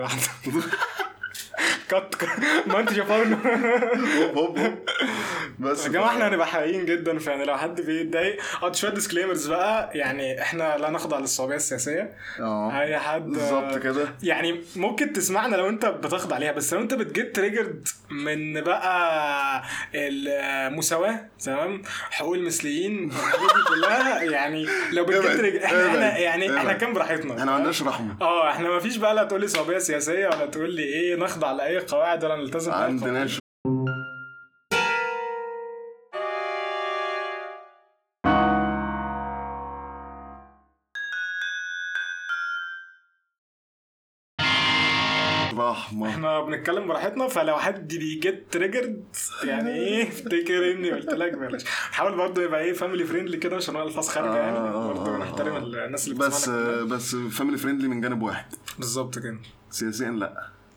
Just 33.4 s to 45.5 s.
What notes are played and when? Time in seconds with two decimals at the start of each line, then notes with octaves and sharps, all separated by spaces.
33.65 C3
33.87 F6
34.71 A#4 B4 F#5 G#5 A5
36.13 F#4 G4 D5 D#5 F5 G#5
38.24 C#2 E3 D#4 F#5 C#6 F#6
40.95 G#6
41.12 F#6
41.42 G6
41.95 G6
42.29 F6
44.39 D#3 C4